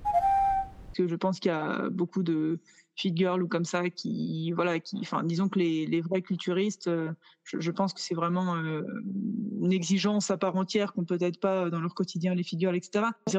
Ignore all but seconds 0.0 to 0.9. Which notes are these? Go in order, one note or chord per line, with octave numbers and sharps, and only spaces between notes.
G#5
F5
G5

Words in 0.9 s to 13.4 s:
que je pense qu'il y a beaucoup de fit ou comme ça qui voilà qui enfin disons que les, les vrais culturistes euh, je, je pense que c'est vraiment euh, une exigence à part entière qu'on peut-être pas dans leur quotidien les fit etc c'est